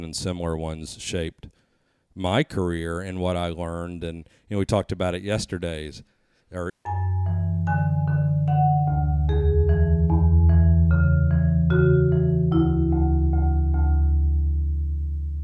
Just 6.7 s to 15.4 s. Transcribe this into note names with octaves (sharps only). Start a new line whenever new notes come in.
F#2 G#5
E3
D3 G#5
D3
D3 F#5
D2
E2 G#4
E3
E2
E3
C#3
E3
C#3 F#4
E3
D2 E4
D2
D2
D2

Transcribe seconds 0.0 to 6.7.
and similar ones shaped my career and what I learned and you know we talked about it yesterday's or